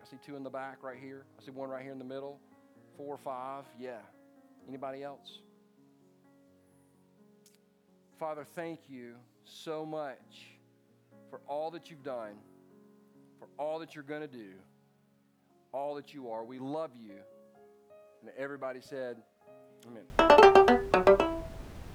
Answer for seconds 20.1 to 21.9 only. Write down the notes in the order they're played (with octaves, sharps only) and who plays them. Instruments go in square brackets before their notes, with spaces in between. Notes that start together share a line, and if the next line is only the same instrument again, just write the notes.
[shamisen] E4
D4
A4
G4
G4
B3
F#3
G3
E4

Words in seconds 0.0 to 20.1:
I see two in the back right here. I see one right here in the middle. Four five, yeah. Anybody else? Father, thank you so much for all that you've done, for all that you're going to do, all that you are. We love you. And everybody said, Amen.